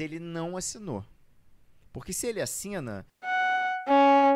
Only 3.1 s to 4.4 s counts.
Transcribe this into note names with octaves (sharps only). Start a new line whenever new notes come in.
F#5
C#4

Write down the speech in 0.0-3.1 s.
ele não assinou. Porque se ele assina,